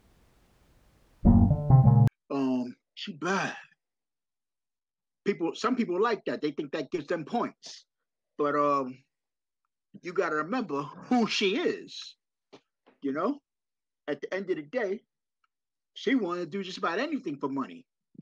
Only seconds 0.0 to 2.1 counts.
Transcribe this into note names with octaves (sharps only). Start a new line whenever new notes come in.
D#1 F#2 A2 A#3
D3
C3
A#2 C#3 G#3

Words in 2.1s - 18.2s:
Um, she bad people some people like that. They think that gives them points. But um you got to remember who she is you know? At the end of the day she wanted to do just about anything for money.